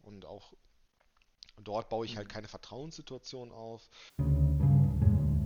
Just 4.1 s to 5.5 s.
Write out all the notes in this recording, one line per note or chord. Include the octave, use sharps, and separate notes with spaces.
D2 C#3
G2 C#3
D1
F2 A2 G#3
D2